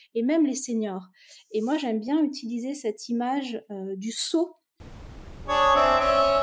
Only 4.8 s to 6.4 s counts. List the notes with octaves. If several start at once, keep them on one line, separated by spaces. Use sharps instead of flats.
D4 G#4 C#5
C4 D4 E5
C#4 E5